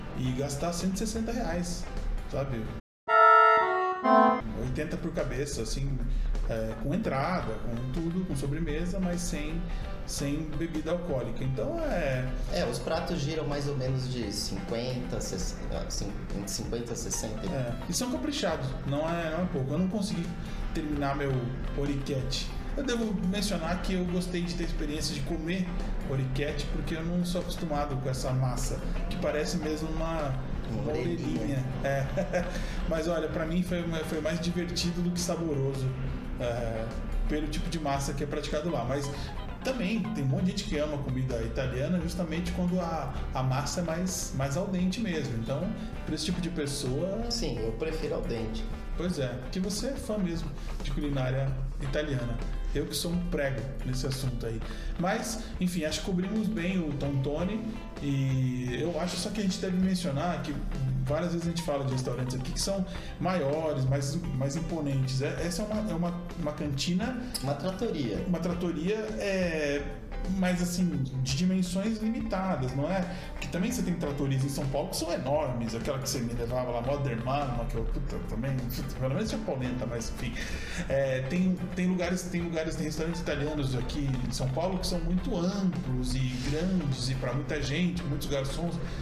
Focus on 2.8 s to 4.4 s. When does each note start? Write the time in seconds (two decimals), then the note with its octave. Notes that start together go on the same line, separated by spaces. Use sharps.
3.08 A4 E5 F5 A#5
3.61 F#4
4.04 A3 B3 C4 C6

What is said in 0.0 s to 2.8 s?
e gastar 160 reais, sabe?